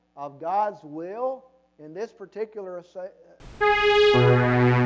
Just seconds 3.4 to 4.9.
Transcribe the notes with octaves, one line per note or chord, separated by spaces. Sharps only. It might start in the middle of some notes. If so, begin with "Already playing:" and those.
G#4
B2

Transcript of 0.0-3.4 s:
of God's will in this particular uh,